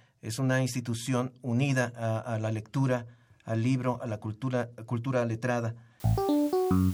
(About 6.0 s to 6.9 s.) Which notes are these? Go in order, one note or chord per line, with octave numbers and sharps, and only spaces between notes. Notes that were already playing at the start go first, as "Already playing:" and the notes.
A1
G4
D4
F#4
F#2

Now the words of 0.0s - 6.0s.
es una institución unida a, a la lectura, al libro, a la cultura, cultura letrada.